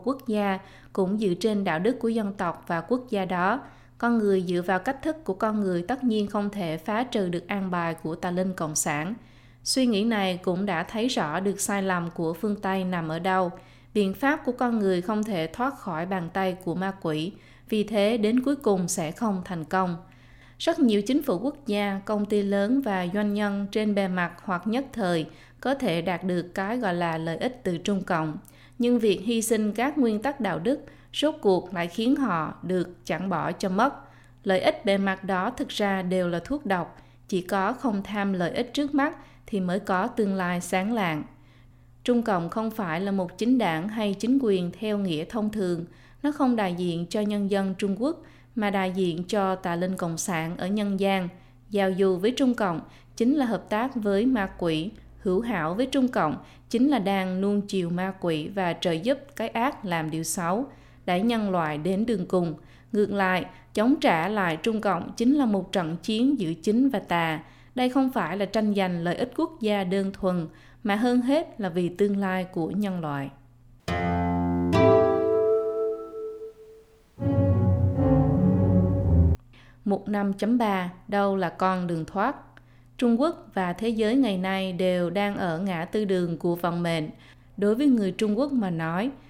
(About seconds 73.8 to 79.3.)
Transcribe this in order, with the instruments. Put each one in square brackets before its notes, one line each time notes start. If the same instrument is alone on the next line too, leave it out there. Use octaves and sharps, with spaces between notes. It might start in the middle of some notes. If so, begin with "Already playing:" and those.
[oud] F2
[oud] E4 G4 [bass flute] A4
[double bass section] G1 F2 A#2 F3 C#4
F#2 B2 F#3
B1 D3 D#3 C4 C#4
A#1 G2 D3 F#3 C#4
E2 C3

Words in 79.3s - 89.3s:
Mục 5.3 Đâu là con đường thoát? Trung Quốc và thế giới ngày nay đều đang ở ngã tư đường của vận mệnh. Đối với người Trung Quốc mà nói,